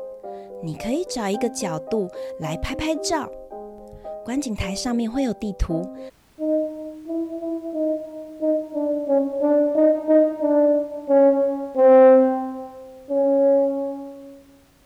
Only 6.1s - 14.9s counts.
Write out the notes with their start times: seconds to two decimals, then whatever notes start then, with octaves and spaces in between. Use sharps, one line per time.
6.40 D#4
7.07 E4
7.40 E4
7.74 D#4
8.41 D#4
8.74 D4
9.08 C#4
9.41 D4
9.75 D#4
10.09 D#4
10.42 D4
11.09 C#4
11.76 C4
13.10 C#4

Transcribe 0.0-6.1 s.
你可以找一个角度来拍拍照。观景台上面会有地图，